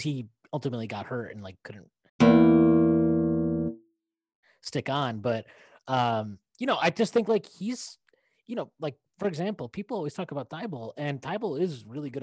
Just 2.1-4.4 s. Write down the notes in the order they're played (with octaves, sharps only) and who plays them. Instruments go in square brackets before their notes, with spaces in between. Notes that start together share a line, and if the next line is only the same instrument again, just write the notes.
[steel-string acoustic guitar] E2 A#3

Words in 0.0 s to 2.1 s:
He ultimately got hurt and like couldn't